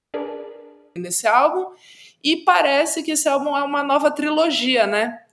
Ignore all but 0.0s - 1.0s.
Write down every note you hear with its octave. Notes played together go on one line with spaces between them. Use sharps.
D4 G#4 A#4 B4 D5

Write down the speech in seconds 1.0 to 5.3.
nesse álbum, e parece que esse álbum é uma nova trilogia, né?